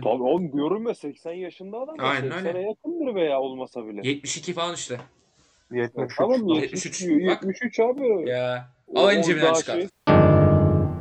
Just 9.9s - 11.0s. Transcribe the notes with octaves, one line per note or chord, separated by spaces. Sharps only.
G1 F2 D#3 G#3 D4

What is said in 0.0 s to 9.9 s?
Tabii oğlum diyorum ya 80 yaşında adam. Aynen 80'e öyle. yakındır veya olmasa bile. 72 falan işte. 73. Tamam 73. 73 diyor. Bak. 73 abi. Ya. O cebinden çıkart.